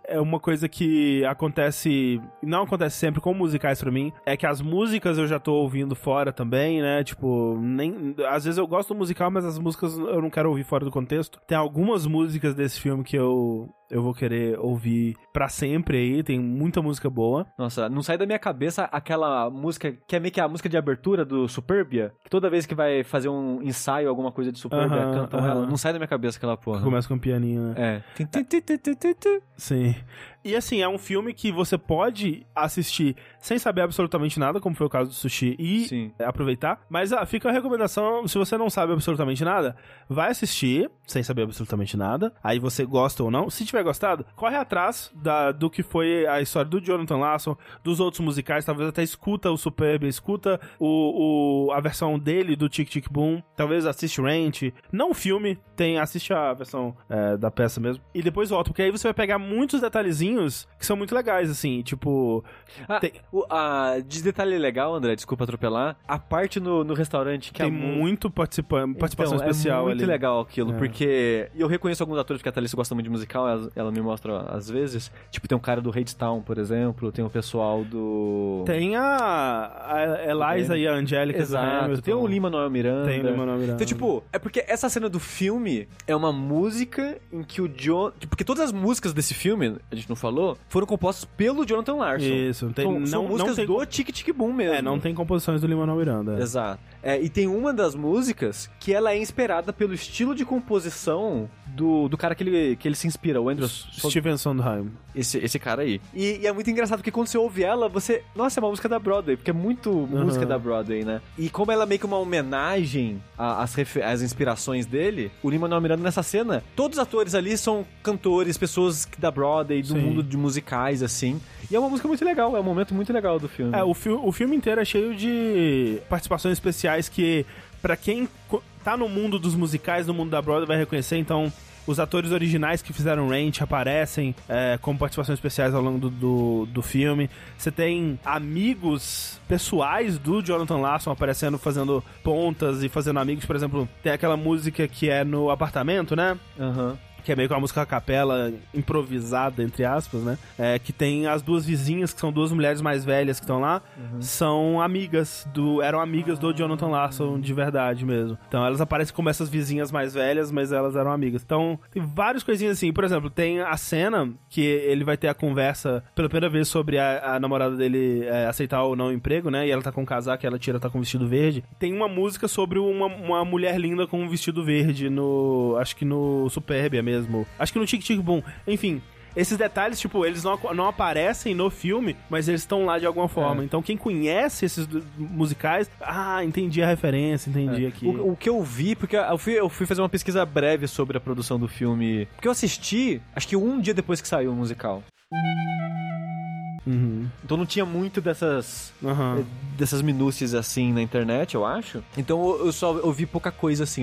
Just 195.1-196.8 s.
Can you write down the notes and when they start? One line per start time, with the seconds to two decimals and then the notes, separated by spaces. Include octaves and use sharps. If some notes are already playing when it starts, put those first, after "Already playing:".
195.32 E3 G5
195.43 F#5
195.56 G5
195.67 F#5
195.79 E5
195.90 G5
195.94 F#5
196.10 E5
196.26 F#5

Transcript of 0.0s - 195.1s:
É uma coisa que acontece. Não acontece sempre com musicais pra mim. É que as músicas eu já tô ouvindo fora também, né? Tipo, nem. Às vezes eu gosto do musical, mas as músicas eu não quero ouvir fora do contexto. Tem algumas músicas desse filme que eu. know Eu vou querer ouvir pra sempre aí, tem muita música boa. Nossa, não sai da minha cabeça aquela música que é meio que a música de abertura do Superbia. Que toda vez que vai fazer um ensaio, alguma coisa de Superbia, Aham, cantam aham. ela. Não sai da minha cabeça aquela porra. Começa com um pianinho, né? É. Tim. Sim. E assim, é um filme que você pode assistir sem saber absolutamente nada, como foi o caso do Sushi, e Sim. aproveitar. Mas ah, fica a recomendação, se você não sabe absolutamente nada, vai assistir sem saber absolutamente nada. Aí você gosta ou não. Se tiver gostado, corre atrás da, do que foi a história do Jonathan Larson, dos outros musicais, talvez até escuta o Superb, escuta o, o- a versão dele do Tic Tic Boom, talvez assiste Rant. Não o filme, tem, assiste a versão é, da peça mesmo. E depois volta, porque aí você vai pegar muitos detalhezinhos que são muito legais, assim, tipo. Ah, Tem- o- a, de detalhe legal, André, desculpa atropelar. A parte no, no restaurante que tem a mu- muito participa participação Então, especial é muito ali. legal aquilo, É. porque eu reconheço alguns atores, porque a Thalissa gosta muito de musical, ela, me mostra às vezes. Tipo, tem um cara do Town, por exemplo, tem o pessoal do... Tem a, a Eliza e a Angélica Exato, tem o Lima Noel Miranda. Tem o Lin-Manuel Miranda. Então, tipo, é porque essa cena do filme é uma música em que o John... Porque todas as músicas desse filme, a gente não falou, foram compostas pelo Jonathan Larson. Isso, não tem, São, não, são não músicas tem, do Tic Tic Boom mesmo. É, não tem composições do Lin-Manuel Miranda. Exato. É, e tem uma das músicas que ela é inspirada pelo estilo de composição do, do cara que ele, que ele se inspira, o Andrew Steven Sondheim. esse, esse cara aí. E, e é muito engraçado porque quando você ouve ela, você. Nossa, é uma música da Broadway, porque é muito música da Broadway, né? E como ela é meio que uma homenagem às, às inspirações dele, o Lima Manuel Miranda nessa cena, todos os atores ali são cantores, pessoas da Broadway, do Sim. mundo de musicais, assim. E é uma música muito legal, é um momento muito legal do filme. É, o, fi o filme inteiro é cheio de participações especiais que, pra quem tá no mundo dos musicais, no mundo da Broadway, vai reconhecer. Então, os atores originais que fizeram Ranch aparecem é, como participações especiais ao longo do, do, do filme. Você tem amigos pessoais do Jonathan Larson aparecendo, fazendo pontas e fazendo amigos. Por exemplo, tem aquela música que é no apartamento, né? Aham. Que é meio que uma música a capela improvisada, entre aspas, né? É, que tem as duas vizinhas, que são duas mulheres mais velhas que estão lá, são amigas do. eram amigas do Jonathan Larson de verdade mesmo. Então elas aparecem como essas vizinhas mais velhas, mas elas eram amigas. Então, tem várias coisinhas assim. Por exemplo, tem a cena que ele vai ter a conversa pela primeira vez sobre a, a namorada dele é, aceitar ou não o emprego, né? E ela tá com um casaco ela tira, tá com um vestido verde. Tem uma música sobre uma, uma mulher linda com um vestido verde no. Acho que no Superbia mesmo. Acho que no Tic Tic Boom. Enfim. Esses detalhes, tipo, eles não, não aparecem no filme, mas eles estão lá de alguma forma. É. Então, quem conhece esses musicais, ah, entendi a referência, entendi aqui. O, o que eu vi, porque eu fui, eu fui fazer uma pesquisa breve sobre a produção do filme. Porque eu assisti, acho que um dia depois que saiu o musical.